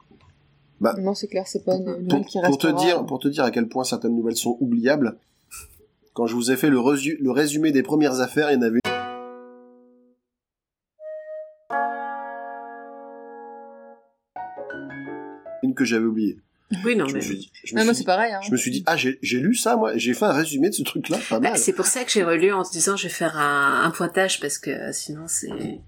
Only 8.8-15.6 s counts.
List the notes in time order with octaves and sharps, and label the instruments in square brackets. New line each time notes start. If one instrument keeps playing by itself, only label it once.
[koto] B3 F#4 B4
[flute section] D#5
[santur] A#3 C#4
[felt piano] F#5 A#5
G#4 C5 C#5
C#3 D#4 F4 F#6
C#3 G#6 C#7
D4 F4 G4 A4
E5